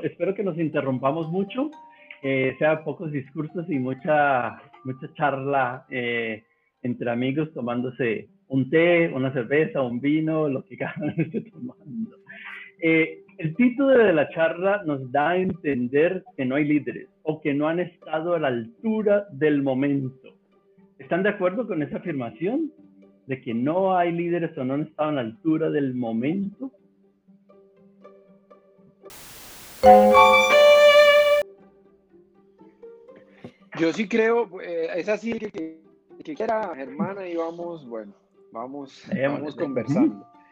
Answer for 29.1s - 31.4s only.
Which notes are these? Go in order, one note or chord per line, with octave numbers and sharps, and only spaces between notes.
G#3 C5 F#5
A5 C#6 D6
D5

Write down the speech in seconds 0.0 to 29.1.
Espero que nos interrumpamos mucho, eh, sea pocos discursos y mucha, mucha charla eh, entre amigos tomándose un té, una cerveza, un vino, lo que cada uno esté tomando. Eh, el título de la charla nos da a entender que no hay líderes o que no han estado a la altura del momento. ¿Están de acuerdo con esa afirmación de que no hay líderes o no han estado a la altura del momento?